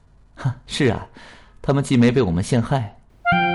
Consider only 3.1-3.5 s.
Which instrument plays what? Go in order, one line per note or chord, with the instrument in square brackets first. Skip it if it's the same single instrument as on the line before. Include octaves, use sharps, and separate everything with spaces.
[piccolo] F5
[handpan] F3 [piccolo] G5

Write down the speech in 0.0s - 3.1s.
哈，是啊，他们既没被我们陷害，